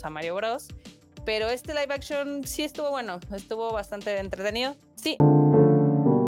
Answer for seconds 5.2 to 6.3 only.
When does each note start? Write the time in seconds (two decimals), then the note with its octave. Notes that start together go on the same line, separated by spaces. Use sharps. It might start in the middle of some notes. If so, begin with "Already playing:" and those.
Already playing: D3 D#3 G#3 C4 F4
5.52 C#3 F3 A3 C#4 F4
6.05 B2 G3 A#3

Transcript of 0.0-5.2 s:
a Mario Bros. Pero este live action sí estuvo bueno, estuvo bastante entretenido. Sí,